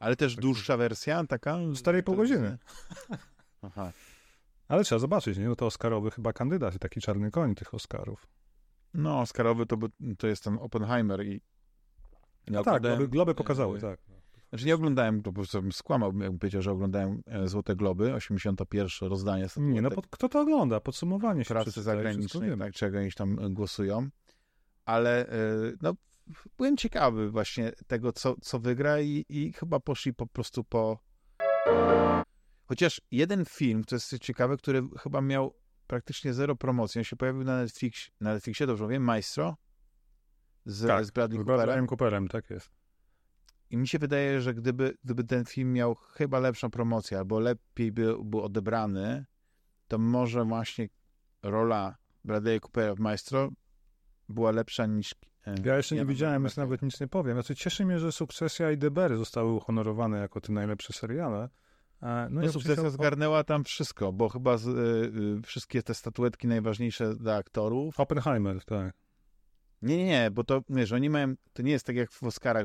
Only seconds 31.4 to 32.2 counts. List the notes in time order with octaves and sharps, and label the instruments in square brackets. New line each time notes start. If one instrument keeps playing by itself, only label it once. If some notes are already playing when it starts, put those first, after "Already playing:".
Already playing: [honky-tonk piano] C#5 E5
[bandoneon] F2 D3 F3 A#3 [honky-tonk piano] A#4 D5
[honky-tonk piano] A#4 D5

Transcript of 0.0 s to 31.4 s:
Ale też Tak. dłuższa wersja, taka? Cztery i pół godziny. Aha. Ale trzeba zobaczyć, nie? No to Oscarowy chyba kandydat, taki czarny koń tych Oscarów. No, Oscarowy to, by- to jest ten Oppenheimer i ja No tak, oglądałem, globy, globy pokazały, e, tak. Znaczy nie oglądałem, to po prostu bym skłamał, jakbym powiedział, że oglądałem e, Złote Globy, 81 rozdanie Nie, no statuetek pod, kto to ogląda? Podsumowanie się pracy zagranicznej, tak, czego oni tam głosują, ale e, no, byłem ciekawy właśnie tego, co, co wygra i, i chyba poszli po prostu po...